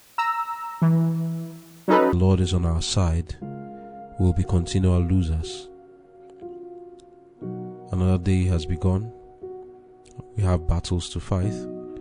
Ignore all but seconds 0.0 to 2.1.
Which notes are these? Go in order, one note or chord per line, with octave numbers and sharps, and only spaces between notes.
A#5 E6
E3
F#3 C#4 D#4 A4 B4